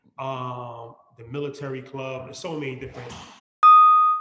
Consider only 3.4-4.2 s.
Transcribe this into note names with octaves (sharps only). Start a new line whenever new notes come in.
D#6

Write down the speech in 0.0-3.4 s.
um, the military club, there's so many different